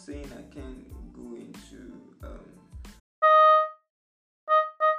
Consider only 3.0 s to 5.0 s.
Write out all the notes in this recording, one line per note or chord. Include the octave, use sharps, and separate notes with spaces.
D#5
D#5
D#5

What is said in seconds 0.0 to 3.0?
saying I can go into um,